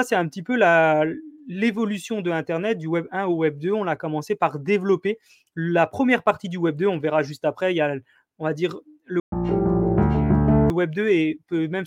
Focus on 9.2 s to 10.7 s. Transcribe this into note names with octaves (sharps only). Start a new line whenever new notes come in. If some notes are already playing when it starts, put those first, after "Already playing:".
A#1
A2 G3
A#1
A2 G3
D2
D3 A3
D2
D3 A3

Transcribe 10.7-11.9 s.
Web 2 et peut même